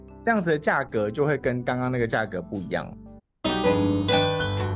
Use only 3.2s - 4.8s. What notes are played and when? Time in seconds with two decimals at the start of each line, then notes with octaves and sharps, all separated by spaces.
3.45 B1 G3 D#4 F#4 G4
3.64 G1 F2 G#3 D4 B4
4.09 D#3 D4 D#4 B4 G5
4.39 G1 F#6 G7
4.57 F2 F#4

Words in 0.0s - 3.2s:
这样子的价格就会跟刚刚那个价格不一样。